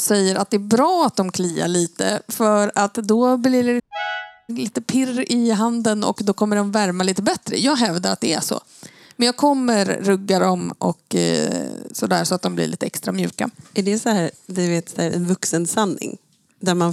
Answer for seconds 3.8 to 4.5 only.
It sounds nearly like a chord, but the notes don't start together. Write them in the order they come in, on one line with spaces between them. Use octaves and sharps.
G#5 E5 F#5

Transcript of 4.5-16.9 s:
lite pirr i handen och då kommer de värma lite bättre. Jag hävdar att det är så. Men jag kommer rugga dem och eh, sådär så att de blir lite extra mjuka. Är det så här, du vet, så här, en vuxen sanning? Där man